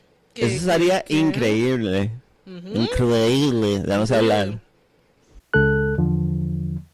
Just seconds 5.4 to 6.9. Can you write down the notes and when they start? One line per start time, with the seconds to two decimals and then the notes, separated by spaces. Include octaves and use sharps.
5.54 C#2 C#3 G#3 A4 F#6
5.98 E2 D3 F3